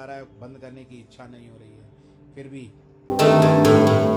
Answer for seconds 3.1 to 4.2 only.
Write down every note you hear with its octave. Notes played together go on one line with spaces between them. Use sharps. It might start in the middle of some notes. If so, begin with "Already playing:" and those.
Already playing: G2 C4
D#3 A3
G2
A2
A2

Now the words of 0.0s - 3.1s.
आ रहा है, बंद करने की इच्छा नहीं हो रही है। फिर भी